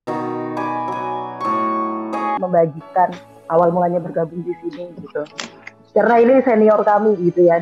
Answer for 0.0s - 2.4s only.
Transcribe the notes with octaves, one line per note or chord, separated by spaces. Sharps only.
B2 D#3 F#4
D5 G#5 B5
F#3 G#5
A2 C#6
G#4 C#5 D#5 G#5